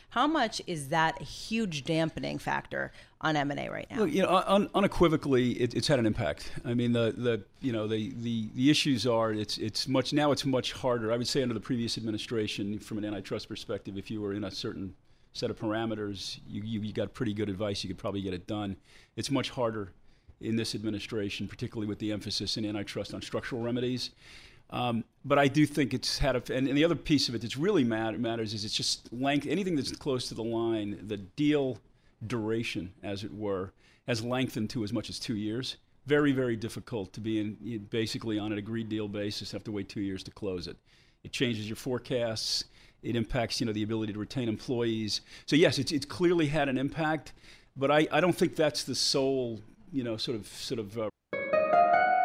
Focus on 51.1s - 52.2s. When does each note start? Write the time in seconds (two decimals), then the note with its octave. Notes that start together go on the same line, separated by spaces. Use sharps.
51.33 C#5
51.53 D#5
51.73 F5
51.93 F#5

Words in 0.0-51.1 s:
How much is that a huge dampening factor on M&A right now? Look, you know, un- unequivocally, it, it's had an impact. I mean, the, the you know the, the, the issues are it's it's much now it's much harder. I would say under the previous administration, from an antitrust perspective, if you were in a certain set of parameters, you, you, you got pretty good advice, you could probably get it done. It's much harder in this administration, particularly with the emphasis in antitrust on structural remedies. Um, but I do think it's had a, and, and, the other piece of it that's really matter, matters is it's just length. Anything that's close to the line, the deal duration, as it were, has lengthened to as much as two years. Very, very difficult to be in basically on an agreed deal basis. Have to wait two years to close it. It changes your forecasts. It impacts, you know, the ability to retain employees. So yes, it's, it's clearly had an impact, but I, I don't think that's the sole you know, sort of sort of uh,